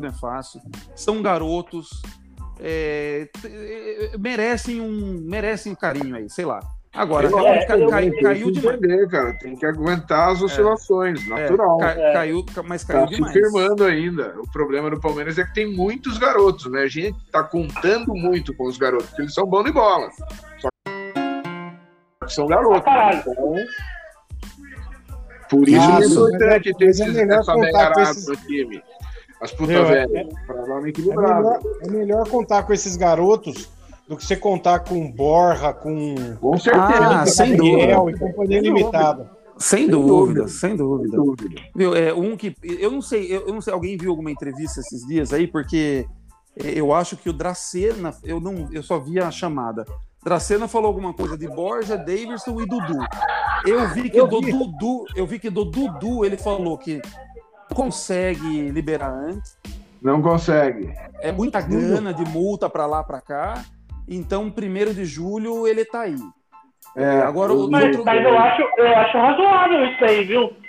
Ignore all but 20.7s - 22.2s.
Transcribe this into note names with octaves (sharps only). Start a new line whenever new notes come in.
G3
C#4 F4
F3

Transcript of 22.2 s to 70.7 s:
que são garotos. Pra caralho. Então, por isso que é importante ter é esses, melhor essa contar com meia esses- no time. As puta Meu, é- velha. Pra dar uma É equilibrada. melhor, é melhor contar com esses garotos do que você contar com Borra, com Com certeza. Ah, sem Gabriel dúvida. e companhia Sem limitada. Sem Sem dúvida, dúvida. sem dúvida. Sem dúvida. Viu, é um que eu não sei, eu, eu não sei, alguém viu alguma entrevista esses dias aí, porque é, eu acho que o Dracena, eu não, eu só vi a chamada. Dracena falou alguma coisa de Borja, Davidson e Dudu. Eu vi que Eu do vi. Dudu, eu vi que do Dudu ele falou que consegue liberar antes, Não consegue. é muita grana de multa pra lá pra cá. Então, primeiro de julho ele tá aí. É, Agora o Mas, outro- mas eu, acho, eu acho razoável isso aí, viu?